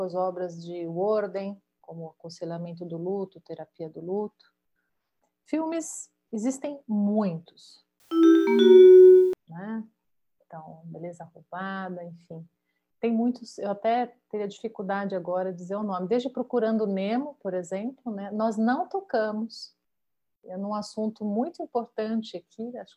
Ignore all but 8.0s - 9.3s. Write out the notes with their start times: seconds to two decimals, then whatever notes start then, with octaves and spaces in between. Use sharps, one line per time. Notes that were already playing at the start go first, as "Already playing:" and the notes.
8.11 E4
8.23 G4
8.35 G4
8.47 A#3
8.59 F#4